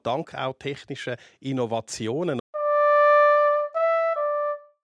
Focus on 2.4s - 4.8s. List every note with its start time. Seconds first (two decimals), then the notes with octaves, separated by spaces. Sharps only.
2.56 D5
3.75 E5
4.16 D5